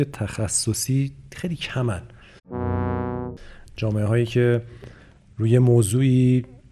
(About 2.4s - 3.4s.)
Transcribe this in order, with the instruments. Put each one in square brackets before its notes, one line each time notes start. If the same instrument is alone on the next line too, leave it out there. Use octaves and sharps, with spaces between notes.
[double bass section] C2 F#2 D#3 [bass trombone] B2